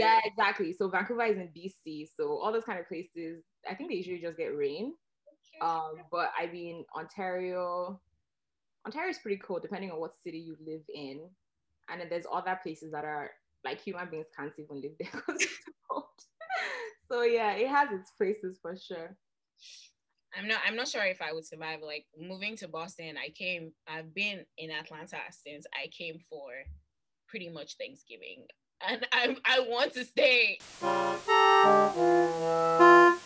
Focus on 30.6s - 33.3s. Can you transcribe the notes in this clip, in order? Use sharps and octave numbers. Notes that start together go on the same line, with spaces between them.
C#3 G3 F4
G4 A4 A#5
D3 G#3
E3 F4
E3 E5
F4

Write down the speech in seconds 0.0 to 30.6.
Yeah, exactly. So Vancouver is in BC. So all those kind of places, I think they usually just get rain. Um, but I mean, Ontario, Ontario is pretty cool depending on what city you live in. And then there's other places that are like human beings can't even live there because it's cold. so yeah, it has its places for sure. I'm not I'm not sure if I would survive. Like moving to Boston, I came I've been in Atlanta since I came for pretty much Thanksgiving. And I I want to stay.